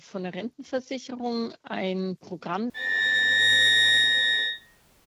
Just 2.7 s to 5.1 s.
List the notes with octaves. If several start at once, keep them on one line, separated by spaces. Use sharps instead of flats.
A6 A#6